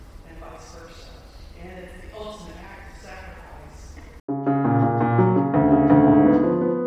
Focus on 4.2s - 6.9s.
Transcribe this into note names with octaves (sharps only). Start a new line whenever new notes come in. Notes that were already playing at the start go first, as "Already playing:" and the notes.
C#3
C#3
A#2
A#2
A#2
F#3
C#3
D2
C#3
D2
G#2
B3
F3
B3